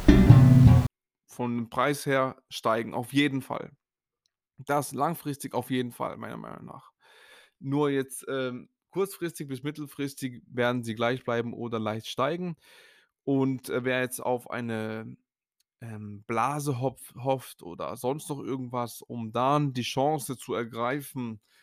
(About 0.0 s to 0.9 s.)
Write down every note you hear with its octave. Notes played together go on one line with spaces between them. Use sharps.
B1 B2 G3 D4
A2 C3 E3 B3
F2 B2